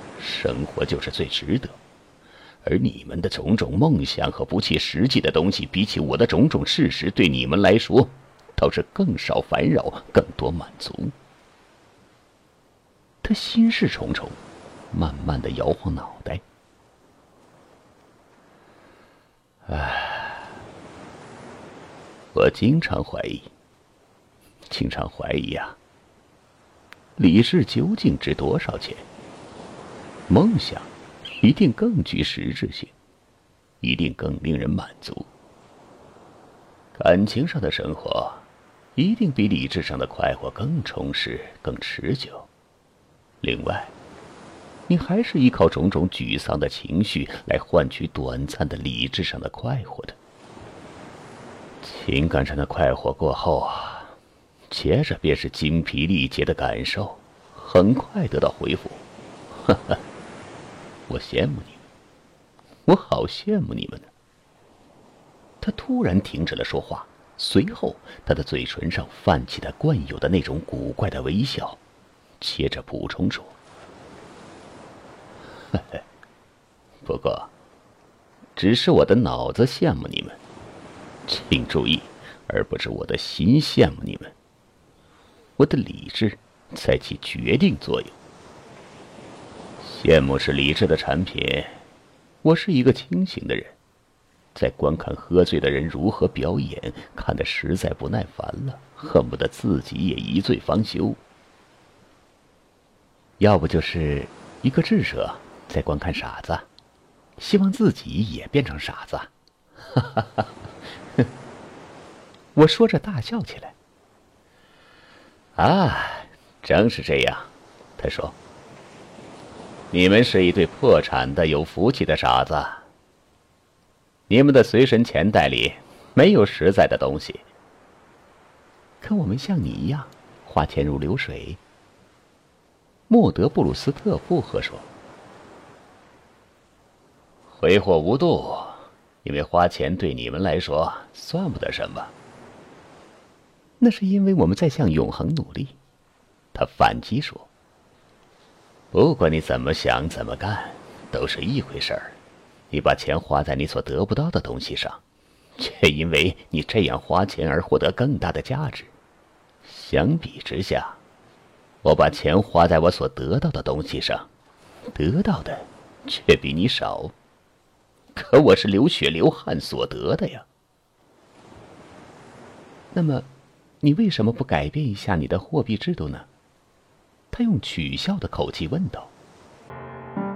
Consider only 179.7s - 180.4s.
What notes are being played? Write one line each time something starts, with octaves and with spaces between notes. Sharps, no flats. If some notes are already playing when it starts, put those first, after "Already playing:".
Already playing: F1 D#2
G3